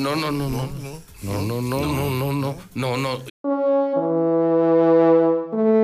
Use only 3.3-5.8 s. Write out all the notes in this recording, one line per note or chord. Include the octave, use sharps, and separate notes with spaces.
C#4
E3
A3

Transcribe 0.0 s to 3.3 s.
no, no, no, no. No, no, no, no, no, no. No, no.